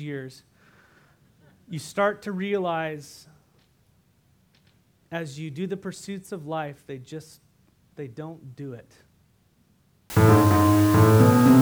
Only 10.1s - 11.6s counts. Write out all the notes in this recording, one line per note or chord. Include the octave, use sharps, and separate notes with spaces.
A2
G#2
G#2
A2
B2
C3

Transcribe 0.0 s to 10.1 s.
years, you start to realize as you do the pursuits of life, they just they don't do it.